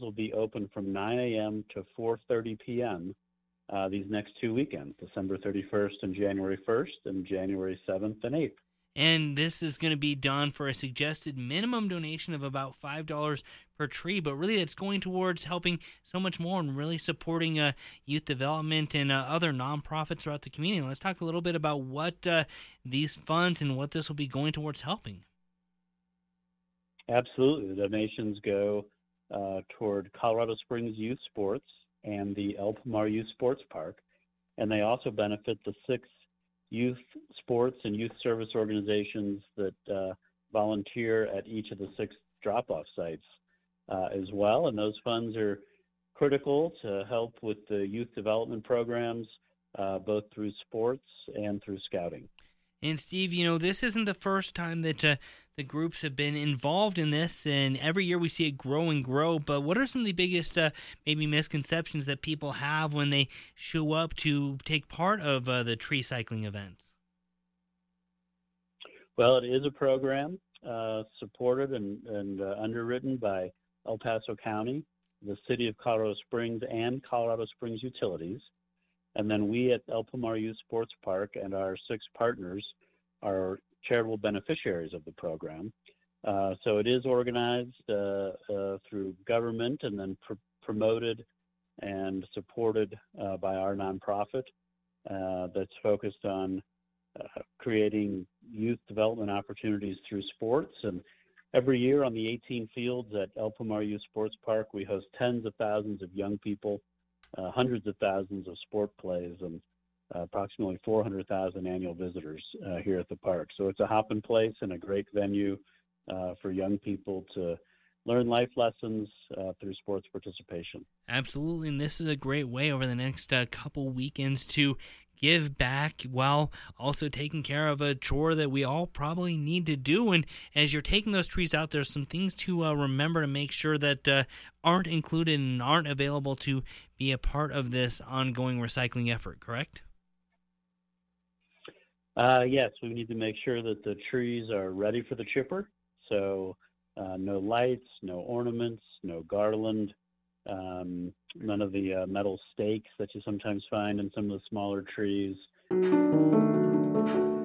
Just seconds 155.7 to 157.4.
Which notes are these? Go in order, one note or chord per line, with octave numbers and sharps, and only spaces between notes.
F#3
D4
D#3
A3
F#3
D4
A3
F#4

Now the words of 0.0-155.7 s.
will be open from 9 a.m. to 4:30 p.m. Uh, these next two weekends, December 31st and January 1st, and January 7th and 8th. And this is going to be done for a suggested minimum donation of about five dollars per tree, but really it's going towards helping so much more and really supporting uh, youth development and uh, other nonprofits throughout the community. Let's talk a little bit about what uh, these funds and what this will be going towards helping. Absolutely, the donations go uh, toward Colorado Springs Youth Sports and the El Youth Sports Park. And they also benefit the six youth sports and youth service organizations that uh, volunteer at each of the six drop off sites uh, as well. And those funds are critical to help with the youth development programs, uh, both through sports and through scouting. And Steve, you know, this isn't the first time that uh, the groups have been involved in this, and every year we see it grow and grow. But what are some of the biggest, uh, maybe, misconceptions that people have when they show up to take part of uh, the tree cycling events? Well, it is a program uh, supported and, and uh, underwritten by El Paso County, the City of Colorado Springs, and Colorado Springs Utilities. And then we at El Pomar Youth Sports Park and our six partners are charitable beneficiaries of the program. Uh, so it is organized uh, uh, through government and then pr- promoted and supported uh, by our nonprofit uh, that's focused on uh, creating youth development opportunities through sports. And every year on the 18 fields at El Pomar Youth Sports Park, we host tens of thousands of young people uh, hundreds of thousands of sport plays and uh, approximately 400,000 annual visitors uh, here at the park. So it's a hopping place and a great venue uh, for young people to learn life lessons uh, through sports participation. Absolutely, and this is a great way over the next uh, couple weekends to give back while also taking care of a chore that we all probably need to do. And as you're taking those trees out, there's some things to uh, remember to make sure that uh, aren't included and aren't available to be a part of this ongoing recycling effort, correct? Uh, yes, we need to make sure that the trees are ready for the chipper. So, uh, no lights, no ornaments, no garland, um, none of the uh, metal stakes that you sometimes find in some of the smaller trees.